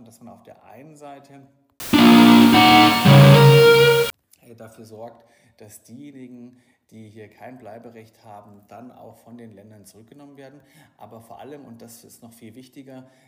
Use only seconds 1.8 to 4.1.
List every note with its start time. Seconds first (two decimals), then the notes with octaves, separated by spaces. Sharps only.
1.94 A#3 D4
2.53 D#4 F#5
3.06 C#3 G3
3.33 A#4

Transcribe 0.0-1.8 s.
dass man auf der einen Seite